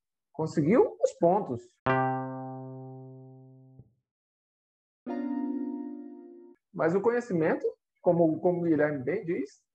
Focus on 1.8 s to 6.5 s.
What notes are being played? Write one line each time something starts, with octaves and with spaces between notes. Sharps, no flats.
C3 G4
B3 C#4 D4 F4 F5 A#5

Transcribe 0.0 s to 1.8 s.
Conseguiu os pontos,